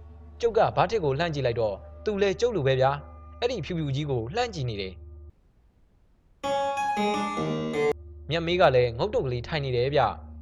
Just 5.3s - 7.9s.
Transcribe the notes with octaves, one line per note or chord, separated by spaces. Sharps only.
C#4
G#5
G#3
D4
D#2
D3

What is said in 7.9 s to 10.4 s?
မြတ်မေးကလည်းငုတ်တုတ်ကလေးထိုင်နေတယ်ဗျ